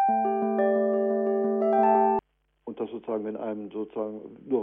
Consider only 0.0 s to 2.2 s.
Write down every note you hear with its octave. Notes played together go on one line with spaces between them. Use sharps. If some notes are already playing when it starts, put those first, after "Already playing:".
Already playing: G5
A3
G4
A3
G4 D5
A3
G4
A3
G4
A3
G4 E5
G5
A3 A5
G4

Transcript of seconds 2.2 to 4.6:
Und das sozusagen, wenn einem sozusagen, nur